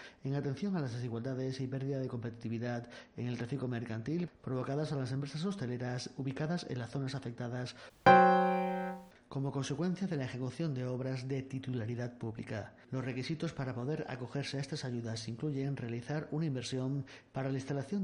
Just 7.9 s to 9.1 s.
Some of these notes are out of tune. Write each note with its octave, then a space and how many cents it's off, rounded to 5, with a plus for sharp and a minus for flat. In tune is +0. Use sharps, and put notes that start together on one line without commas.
F#3 +0 C5 +0 G5 +0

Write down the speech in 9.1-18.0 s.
como consecuencia de la ejecución de obras de titularidad pública. Los requisitos para poder acogerse a estas ayudas incluyen realizar una inversión para la instalación